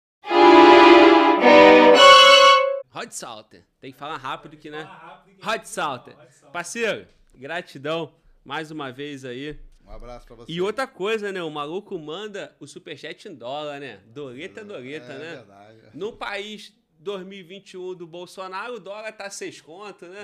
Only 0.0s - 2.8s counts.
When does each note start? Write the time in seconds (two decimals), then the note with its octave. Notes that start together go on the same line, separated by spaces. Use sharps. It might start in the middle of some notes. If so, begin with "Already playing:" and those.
0.29 D4 E4 F4 G4 G#4
1.40 G3 B3 D#4
1.96 C5 C#5 C#6 E6 F#6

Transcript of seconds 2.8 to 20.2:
Rod Salter. Tem que falar rápido que, né? Fala rápido que- Rod Salter. Rod Salter. Parceiro, gratidão mais uma vez aí. Um abraço pra você. E outra coisa, né? O maluco manda o superchat em dólar, né? Doleta é doleta, é, né? verdade. No país 2021 do Bolsonaro, o dólar tá 6 conto, né?